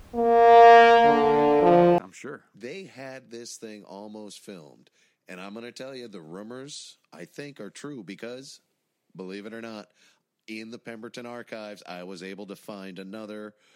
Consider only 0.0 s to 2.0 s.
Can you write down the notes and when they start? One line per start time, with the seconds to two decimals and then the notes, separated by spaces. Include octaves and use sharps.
0.15 A#3
1.05 D3
1.62 F3